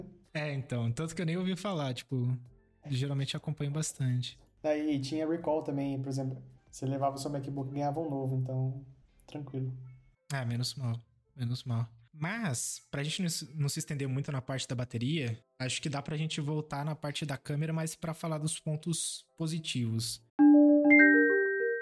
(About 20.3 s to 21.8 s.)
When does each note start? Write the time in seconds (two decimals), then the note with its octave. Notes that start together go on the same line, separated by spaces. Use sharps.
20.39 D4
20.54 D5
20.69 D5
20.84 D4
20.90 C7
20.99 G4 G6 A#6
21.14 A#4
21.30 G4
21.45 G4
21.60 A#4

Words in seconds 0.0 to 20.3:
é, então, tanto que eu nem ouvi falar, tipo, geralmente acompanho bastante. E tinha recall também, por exemplo. Você levava o seu MacBook e ganhava um novo, então tranquilo. Ah, menos mal. Menos mal. Mas, pra gente não se estender muito na parte da bateria, acho que dá pra gente voltar na parte da câmera, mas para falar dos pontos positivos.